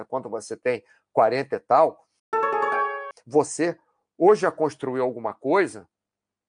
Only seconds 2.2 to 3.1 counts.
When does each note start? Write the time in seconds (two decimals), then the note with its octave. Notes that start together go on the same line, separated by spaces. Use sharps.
2.33 A4
2.43 C#5
2.52 G#4
2.62 C#5
2.72 G5